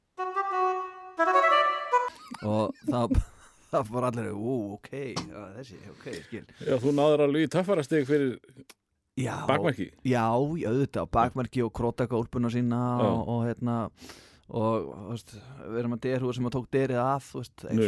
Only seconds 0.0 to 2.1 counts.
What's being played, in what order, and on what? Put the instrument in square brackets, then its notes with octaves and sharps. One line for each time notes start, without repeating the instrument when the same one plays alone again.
[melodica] F#4
G4
F#4
E4
F#4
C#5
E5
D5
B4